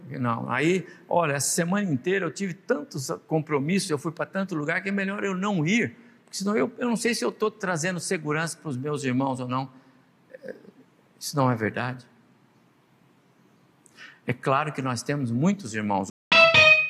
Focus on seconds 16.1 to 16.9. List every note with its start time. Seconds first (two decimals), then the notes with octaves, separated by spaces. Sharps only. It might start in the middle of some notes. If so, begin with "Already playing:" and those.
16.33 E5
16.55 D#5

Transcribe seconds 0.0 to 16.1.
Não, aí, olha, essa semana inteira eu tive tantos compromissos, eu fui para tanto lugar que é melhor eu não ir, porque senão eu, eu não sei se eu estou trazendo segurança para os meus irmãos ou não. Isso não é verdade? É claro que nós temos muitos irmãos.